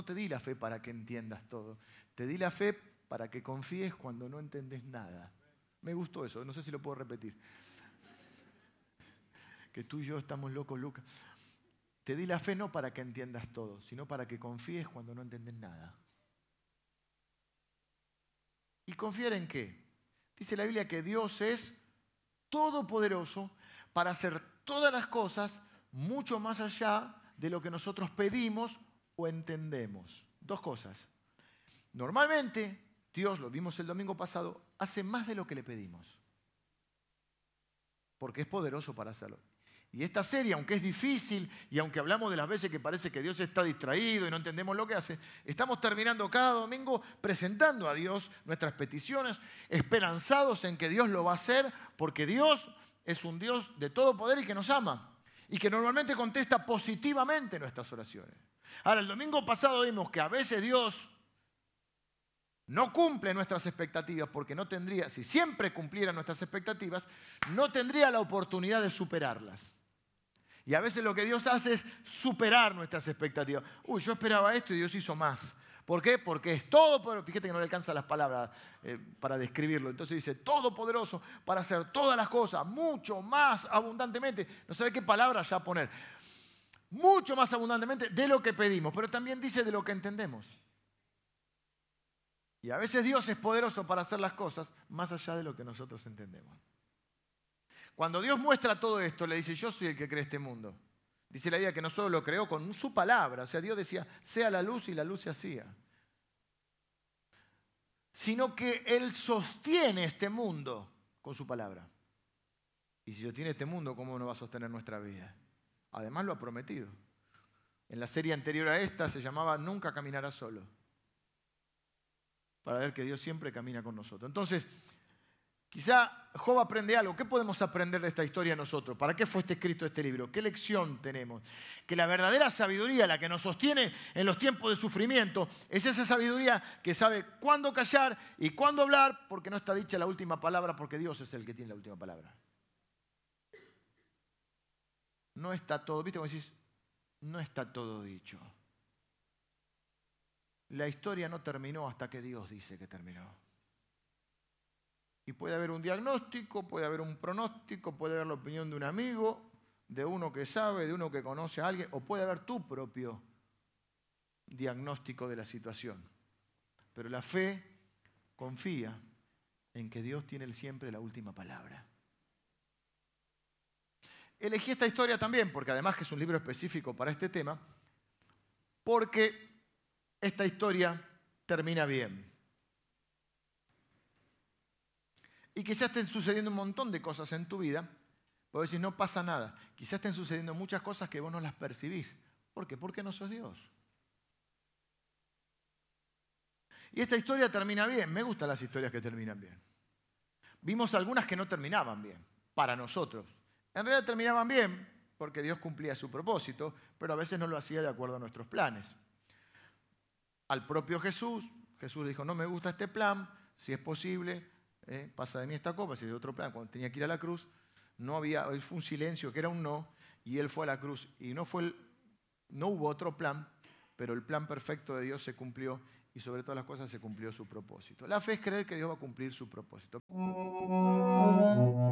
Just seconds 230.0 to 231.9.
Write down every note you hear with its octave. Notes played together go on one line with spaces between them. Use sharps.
F#3
F#3
F#3
F#3
B3
F#3
G#3
G#3
B2
B2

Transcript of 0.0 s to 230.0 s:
te di la fe para que entiendas todo, te di la fe para que confíes cuando no entendés nada. Me gustó eso, no sé si lo puedo repetir. Que tú y yo estamos locos, Lucas. Te di la fe no para que entiendas todo, sino para que confíes cuando no entendés nada. ¿Y confiar en qué? Dice la Biblia que Dios es todopoderoso para hacer todas las cosas mucho más allá de lo que nosotros pedimos o entendemos. Dos cosas. Normalmente, Dios, lo vimos el domingo pasado, hace más de lo que le pedimos. Porque es poderoso para hacerlo. Y esta serie, aunque es difícil y aunque hablamos de las veces que parece que Dios está distraído y no entendemos lo que hace, estamos terminando cada domingo presentando a Dios nuestras peticiones, esperanzados en que Dios lo va a hacer, porque Dios es un Dios de todo poder y que nos ama y que normalmente contesta positivamente nuestras oraciones. Ahora, el domingo pasado vimos que a veces Dios no cumple nuestras expectativas porque no tendría, si siempre cumpliera nuestras expectativas, no tendría la oportunidad de superarlas. Y a veces lo que Dios hace es superar nuestras expectativas. Uy, yo esperaba esto y Dios hizo más. ¿Por qué? Porque es todo. Fíjate que no le alcanzan las palabras eh, para describirlo. Entonces dice, todopoderoso para hacer todas las cosas mucho más abundantemente. No sabe qué palabra ya poner. Mucho más abundantemente de lo que pedimos. Pero también dice de lo que entendemos. Y a veces Dios es poderoso para hacer las cosas más allá de lo que nosotros entendemos. Cuando Dios muestra todo esto, le dice, yo soy el que cree este mundo. Dice la Biblia que no solo lo creó con su palabra, o sea, Dios decía, sea la luz y la luz se hacía. Sino que Él sostiene este mundo con su palabra. Y si sostiene este mundo, ¿cómo no va a sostener nuestra vida? Además lo ha prometido. En la serie anterior a esta se llamaba Nunca caminará solo. Para ver que Dios siempre camina con nosotros. Entonces, Quizá Job aprende algo. ¿Qué podemos aprender de esta historia nosotros? ¿Para qué fue este escrito este libro? ¿Qué lección tenemos? Que la verdadera sabiduría, la que nos sostiene en los tiempos de sufrimiento, es esa sabiduría que sabe cuándo callar y cuándo hablar, porque no está dicha la última palabra, porque Dios es el que tiene la última palabra. No está todo, ¿viste cómo decís? No está todo dicho. La historia no terminó hasta que Dios dice que terminó. Y puede haber un diagnóstico, puede haber un pronóstico, puede haber la opinión de un amigo, de uno que sabe, de uno que conoce a alguien, o puede haber tu propio diagnóstico de la situación. Pero la fe confía en que Dios tiene siempre la última palabra. Elegí esta historia también, porque además que es un libro específico para este tema, porque esta historia termina bien. Y quizás estén sucediendo un montón de cosas en tu vida. Puedo decir, no pasa nada. Quizás estén sucediendo muchas cosas que vos no las percibís. ¿Por qué? Porque no sos Dios. Y esta historia termina bien. Me gustan las historias que terminan bien. Vimos algunas que no terminaban bien, para nosotros. En realidad terminaban bien porque Dios cumplía su propósito, pero a veces no lo hacía de acuerdo a nuestros planes. Al propio Jesús, Jesús dijo, no me gusta este plan, si es posible, ¿eh? pasa de mí esta copa, si de otro plan, cuando tenía que ir a la cruz, no había, fue un silencio que era un no, y él fue a la cruz. Y no, fue no hubo otro plan, pero el plan perfecto de Dios se cumplió y sobre todas las cosas se cumplió su propósito. La fe es creer que Dios va a cumplir su propósito,